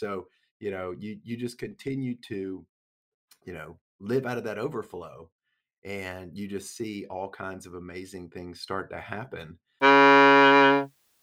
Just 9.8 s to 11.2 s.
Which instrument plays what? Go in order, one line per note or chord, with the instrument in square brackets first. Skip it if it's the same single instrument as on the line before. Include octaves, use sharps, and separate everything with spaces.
[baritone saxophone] C#3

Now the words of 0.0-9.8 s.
So you know you you just continue to you know live out of that overflow and you just see all kinds of amazing things start to happen